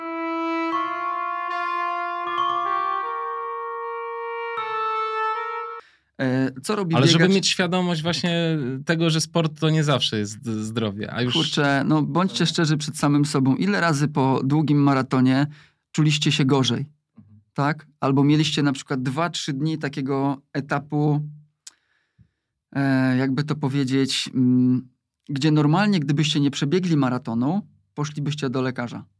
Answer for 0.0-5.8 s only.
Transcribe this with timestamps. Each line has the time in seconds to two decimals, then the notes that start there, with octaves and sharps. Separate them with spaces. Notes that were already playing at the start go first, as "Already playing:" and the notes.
Already playing: E4
0.72 F4 C#6
1.49 F4
2.26 F4 D6
2.38 C#6
2.50 D6
2.65 G4
3.03 A#4
4.57 A4 E6
5.34 A#4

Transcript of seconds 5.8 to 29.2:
E, co robi Ale biegacz? żeby mieć świadomość właśnie tego, że sport to nie zawsze jest zdrowie. A już... Kurczę, no bądźcie szczerzy przed samym sobą. Ile razy po długim maratonie czuliście się gorzej? Tak? Albo mieliście na przykład dwa, trzy dni takiego etapu E, jakby to powiedzieć, mm, gdzie normalnie, gdybyście nie przebiegli maratonu, poszlibyście do lekarza.